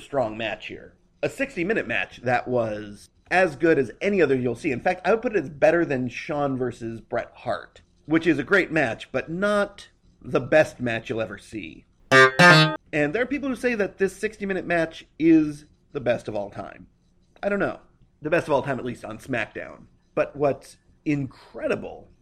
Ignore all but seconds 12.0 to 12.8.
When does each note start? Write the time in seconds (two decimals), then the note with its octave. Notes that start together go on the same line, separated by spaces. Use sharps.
12.12 C3
12.39 F3
12.50 D#3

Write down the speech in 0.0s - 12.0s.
strong match here. A 60 minute match that was as good as any other you'll see. In fact, I would put it as better than Shawn versus Bret Hart, which is a great match, but not the best match you'll ever see.